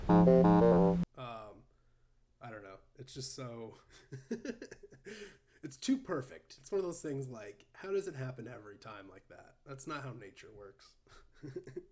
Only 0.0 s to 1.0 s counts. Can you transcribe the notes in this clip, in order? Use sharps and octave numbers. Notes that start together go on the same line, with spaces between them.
G#2 F3
C3
G#2
A#2
F2
G2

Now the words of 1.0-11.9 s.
Um, I don't know. It's just so. it's too perfect. It's one of those things like, how does it happen every time like that? That's not how nature works.